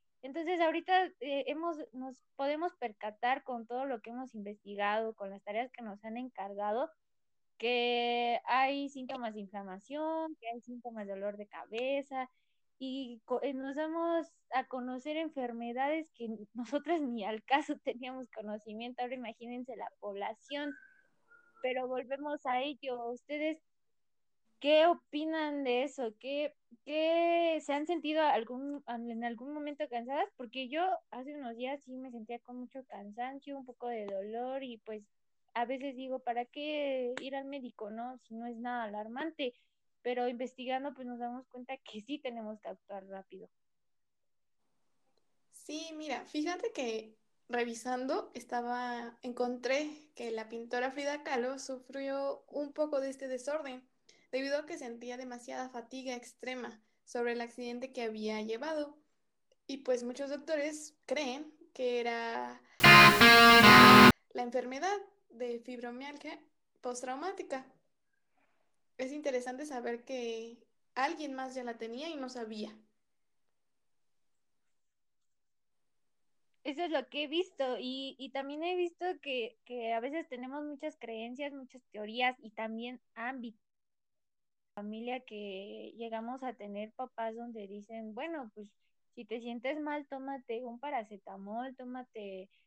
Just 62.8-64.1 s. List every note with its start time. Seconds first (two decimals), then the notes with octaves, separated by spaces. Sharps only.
62.84 G#3 F4
63.21 A#3
63.63 B2 G#3